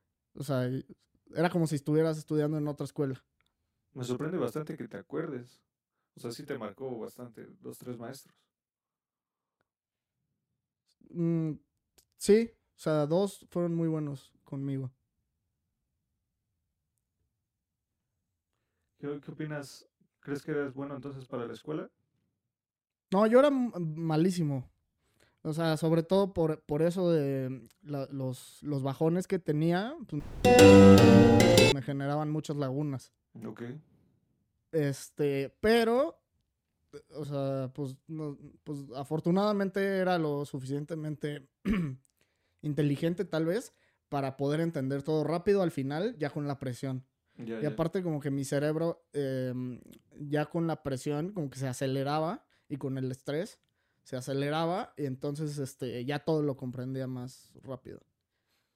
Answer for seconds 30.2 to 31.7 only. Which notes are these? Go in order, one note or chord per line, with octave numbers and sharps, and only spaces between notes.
B3
G2
A#2
F3
A4